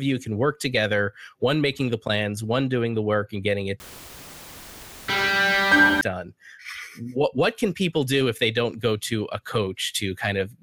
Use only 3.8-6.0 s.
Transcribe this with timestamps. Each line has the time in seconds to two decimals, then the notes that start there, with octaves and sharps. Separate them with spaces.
5.10 G3
5.72 D4 G6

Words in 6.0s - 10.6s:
done. What what can people do if they don't go to a coach to kind of